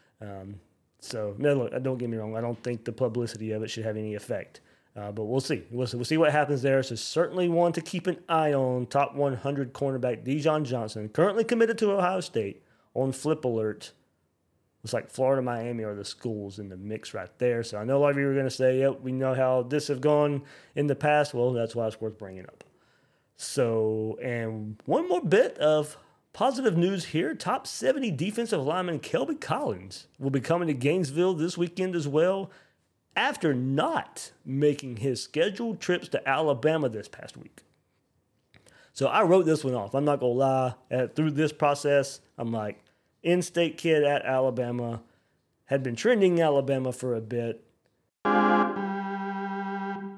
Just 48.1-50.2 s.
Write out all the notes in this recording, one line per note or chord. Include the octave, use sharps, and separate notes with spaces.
G#3 C4 D4 F4 G4 G#4
G3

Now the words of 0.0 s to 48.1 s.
Um, so, no, look, don't get me wrong. I don't think the publicity of it should have any effect. Uh, but we'll see. We'll see. We'll see what happens there. So certainly one to keep an eye on. Top 100 cornerback Dijon Johnson, currently committed to Ohio State on Flip Alert it's like Florida, Miami are the schools in the mix right there. So I know a lot of you are going to say, yep, we know how this have gone in the past. Well, that's why it's worth bringing up. So, and one more bit of positive news here. Top 70 defensive lineman Kelby Collins will be coming to Gainesville this weekend as well after not making his scheduled trips to Alabama this past week. So I wrote this one off. I'm not going to lie. through this process, I'm like, in state kid at Alabama, had been trending Alabama for a bit.